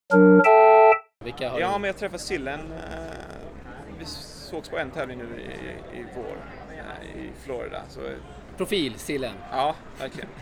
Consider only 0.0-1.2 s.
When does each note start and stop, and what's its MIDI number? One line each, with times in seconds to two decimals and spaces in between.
0.12 0.39 54
0.12 0.39 62
0.12 0.39 70
0.44 0.91 69
0.44 0.91 76
0.44 0.91 79
0.44 0.91 81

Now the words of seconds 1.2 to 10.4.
Vilka har Ja, du? men jag träffade Sillen. Eh, sågs på en tävling nu i, i vår eh, i Florida. Så, Profil, Sillen. ja, verkligen.